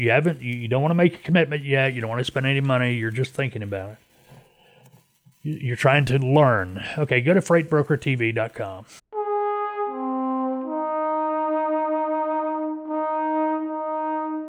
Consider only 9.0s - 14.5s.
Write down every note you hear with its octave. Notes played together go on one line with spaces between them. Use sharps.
G#4
C4
D#4
D#4
D#4